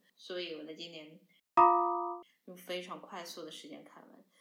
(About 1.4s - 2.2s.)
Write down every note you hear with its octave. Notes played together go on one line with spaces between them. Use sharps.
F4 F5 A#5 B5 D6 D#6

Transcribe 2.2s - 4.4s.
用非常快速的时间看完。